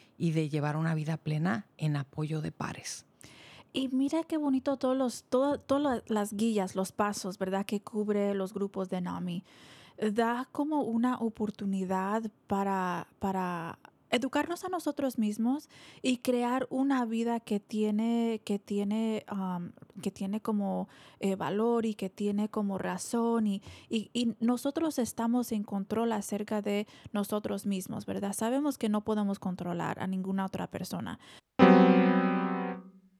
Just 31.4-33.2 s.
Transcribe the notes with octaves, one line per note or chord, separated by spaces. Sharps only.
F#3 G3 B3 C4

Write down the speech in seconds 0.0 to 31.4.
y de llevar una vida plena en apoyo de pares. Y mira qué bonito todos los, todo- todas las guías, los pasos, ¿verdad? Que cubre los grupos de NAMI. Da como una oportunidad para, para educarnos a nosotros mismos y crear una vida que tiene, que tiene, um, que tiene como eh, valor y que tiene como razón y, y, y nosotros estamos en control acerca de nosotros mismos, ¿verdad? Sabemos que no podemos controlar a ninguna otra persona,